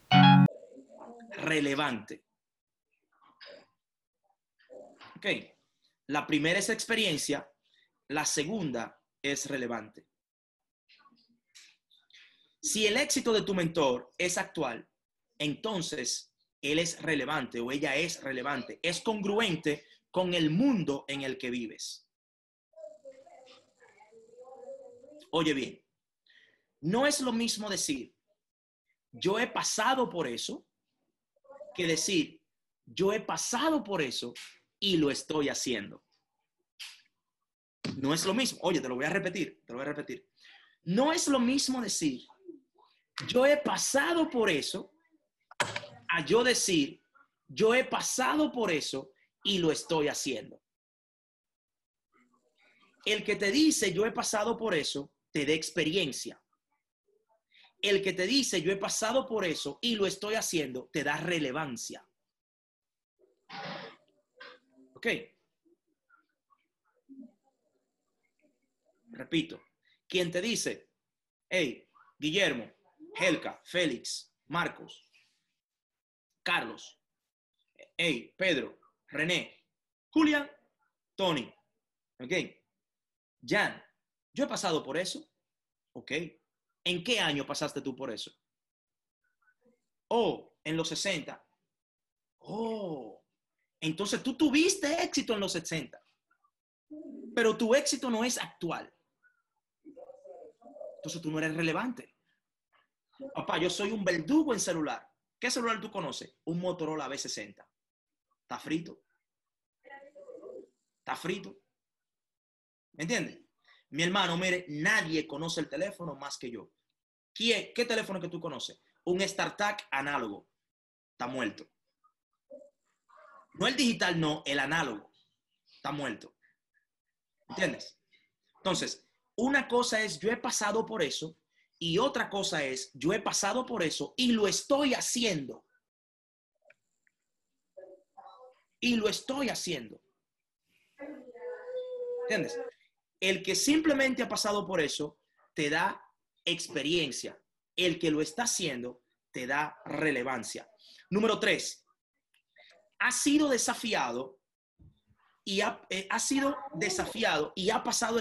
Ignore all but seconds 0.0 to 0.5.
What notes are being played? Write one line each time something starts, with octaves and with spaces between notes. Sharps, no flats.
C#3 F#3 C#4 F#5
G#5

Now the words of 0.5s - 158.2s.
Relevante. Ok. La primera es experiencia, la segunda es relevante. Si el éxito de tu mentor es actual, entonces él es relevante o ella es relevante, es congruente con el mundo en el que vives. Oye bien, no es lo mismo decir, yo he pasado por eso, que decir, yo he pasado por eso y lo estoy haciendo. No es lo mismo. Oye, te lo voy a repetir, te lo voy a repetir. No es lo mismo decir, yo he pasado por eso, a yo decir, yo he pasado por eso y lo estoy haciendo. El que te dice, yo he pasado por eso, te da experiencia. El que te dice, yo he pasado por eso y lo estoy haciendo, te da relevancia. ¿Ok? Repito, quien te dice, hey, Guillermo, Helka, Félix, Marcos, Carlos, hey, Pedro, René, Julián, Tony, ok, Jan, yo he pasado por eso, ok, ¿en qué año pasaste tú por eso? Oh, en los 60. Oh, entonces tú tuviste éxito en los 60, pero tu éxito no es actual. Entonces tú no eres relevante. Papá, yo soy un verdugo en celular. ¿Qué celular tú conoces? Un Motorola B60. Está frito. Está frito. ¿Me entiendes? Mi hermano, mire, nadie conoce el teléfono más que yo. ¿Qué, qué teléfono que tú conoces? Un StarTAC análogo. Está muerto. No el digital, no, el análogo. Está muerto. ¿Entiendes? Entonces, una cosa es yo he pasado por eso y otra cosa es yo he pasado por eso y lo estoy haciendo. Y lo estoy haciendo. ¿Entiendes? El que simplemente ha pasado por eso te da experiencia. El que lo está haciendo te da relevancia. Número tres, ha sido desafiado y ha, eh, ha sido desafiado y ha pasado